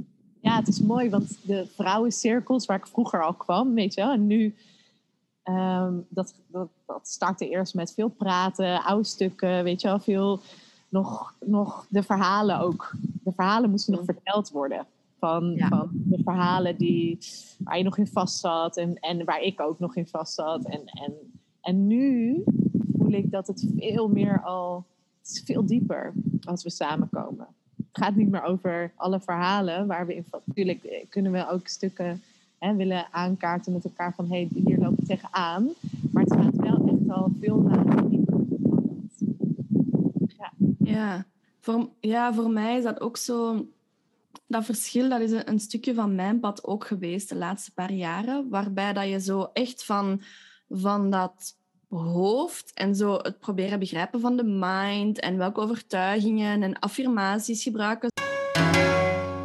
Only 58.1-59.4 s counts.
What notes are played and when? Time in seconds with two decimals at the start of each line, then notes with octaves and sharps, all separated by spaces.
58.17 C#5
58.55 F#2 E3
58.74 F#3 C#4 G#5